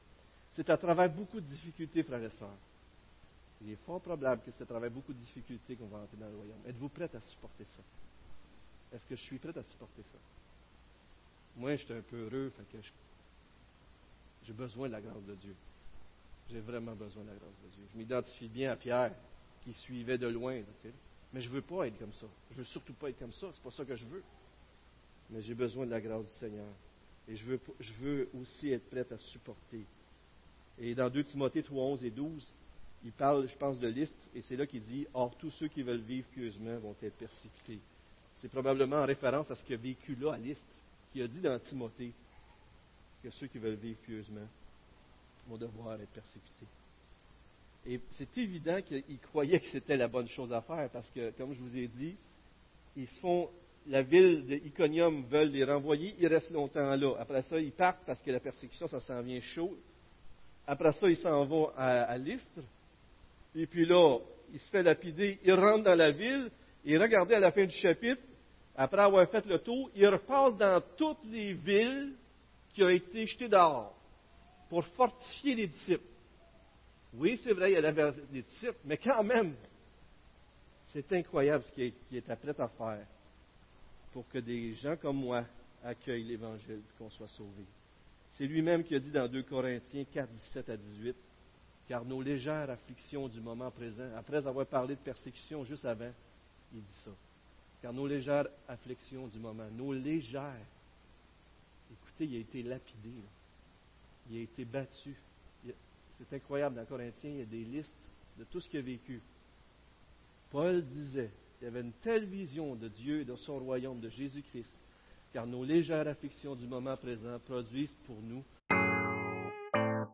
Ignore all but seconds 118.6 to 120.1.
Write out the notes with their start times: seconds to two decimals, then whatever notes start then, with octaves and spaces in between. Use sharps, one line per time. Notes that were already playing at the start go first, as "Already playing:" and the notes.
118.71 F#2 A2 F#3 G#4
119.74 A2 C4 D5